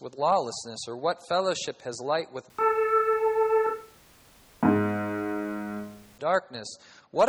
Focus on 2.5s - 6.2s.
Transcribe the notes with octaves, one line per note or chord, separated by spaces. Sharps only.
A4
G#2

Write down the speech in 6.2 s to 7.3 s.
darkness? What